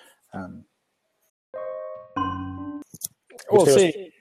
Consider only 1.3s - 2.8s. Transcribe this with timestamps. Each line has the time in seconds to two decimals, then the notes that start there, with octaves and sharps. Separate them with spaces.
1.54 C5 D#5 C#6
2.16 G1 F#2 C#4 C6 G6
2.58 D4